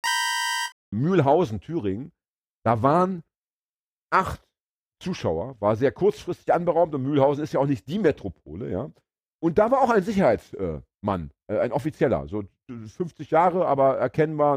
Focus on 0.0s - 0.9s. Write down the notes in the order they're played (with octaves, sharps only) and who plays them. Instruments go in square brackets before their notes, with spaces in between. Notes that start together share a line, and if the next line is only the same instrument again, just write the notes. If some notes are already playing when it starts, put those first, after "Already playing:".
[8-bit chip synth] A#5 B5 G6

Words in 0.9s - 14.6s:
Mühlhausen, Thüringen. Da waren acht Zuschauer, war sehr kurzfristig anberaumt und Mühlhausen ist ja auch nicht die Metropole, ja. Und da war auch ein Sicherheitsmann, äh, äh, ein Offizieller, so 50 Jahre, aber erkennbar